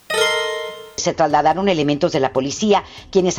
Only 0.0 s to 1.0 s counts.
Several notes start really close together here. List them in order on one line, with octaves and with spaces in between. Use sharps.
D#5 A4 A#4 C6